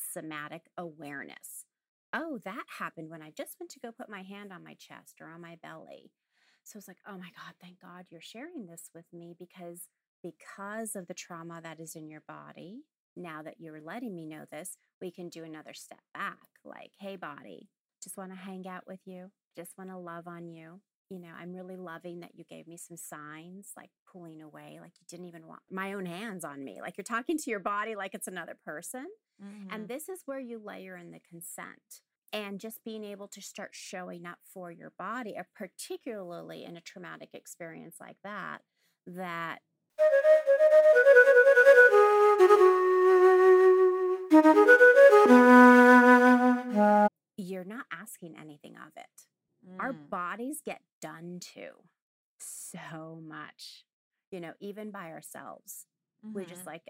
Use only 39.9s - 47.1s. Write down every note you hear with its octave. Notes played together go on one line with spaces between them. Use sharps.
D#5
C#5
D#5
C#5
D#5
D#5
D#5
B4
C#5
B4
C#5
B4
C#5
B4
C#5
B4
G#4
F#4
G#4
F#4
D#4
D#4
G#4
B4
B4
C#5
G#4
B3
G#3